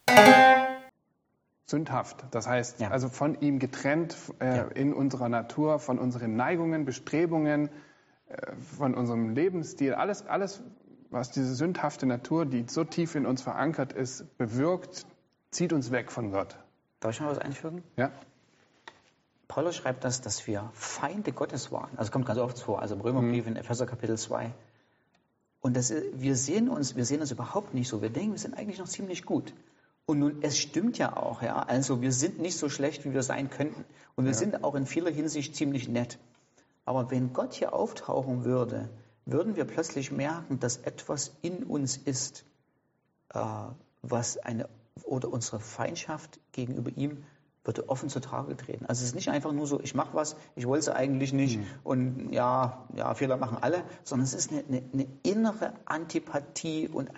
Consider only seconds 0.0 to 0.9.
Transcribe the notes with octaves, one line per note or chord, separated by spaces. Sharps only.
B3
G#3
C4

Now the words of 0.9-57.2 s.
sündhaft. Das heißt, ja. also von ihm getrennt äh, ja. in unserer Natur, von unseren Neigungen, Bestrebungen, äh, von unserem Lebensstil, alles, alles, was diese sündhafte Natur, die so tief in uns verankert ist, bewirkt, zieht uns weg von Gott. Darf ich mal was einfügen? Ja. Paulus schreibt das, dass wir Feinde Gottes waren. Also kommt ganz oft vor, also im Römerbrief in Epheser Kapitel 2. Und das, wir sehen uns, wir sehen uns überhaupt nicht so. Wir denken, wir sind eigentlich noch ziemlich gut. Und nun, es stimmt ja auch, ja. Also wir sind nicht so schlecht, wie wir sein könnten. Und wir Ja. sind auch in vieler Hinsicht ziemlich nett. Aber wenn Gott hier auftauchen würde, würden wir plötzlich merken, dass etwas in uns ist, äh, was eine oder unsere Feindschaft gegenüber ihm würde offen zutage treten. Also es ist nicht einfach nur so, ich mache was, ich wollte es eigentlich nicht und ja, ja, Fehler machen alle, sondern es ist eine, eine, eine innere Antipathie und